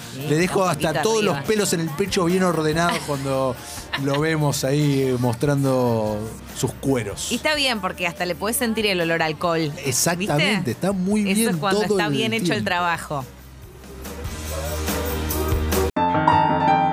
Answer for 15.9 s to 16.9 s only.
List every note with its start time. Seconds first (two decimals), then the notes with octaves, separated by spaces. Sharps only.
15.96 F2 A5
16.14 D#3
16.27 A#5
16.32 D#3 A5
16.49 F2
16.60 A5
16.67 F2 G5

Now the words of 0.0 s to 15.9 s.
Sí, Le dejo un hasta poquito todos arriba. los pelos en el pecho bien ordenados cuando lo vemos ahí mostrando sus cueros. Y está bien porque hasta le puedes sentir el olor a alcohol. Exactamente, ¿viste? está muy Eso bien es cuando todo está el bien hecho el trabajo.